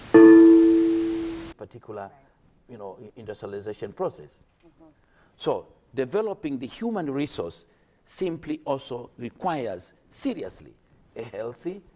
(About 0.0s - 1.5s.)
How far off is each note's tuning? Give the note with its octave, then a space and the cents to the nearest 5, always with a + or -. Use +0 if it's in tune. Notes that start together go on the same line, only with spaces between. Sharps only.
E4 +10 A4 +10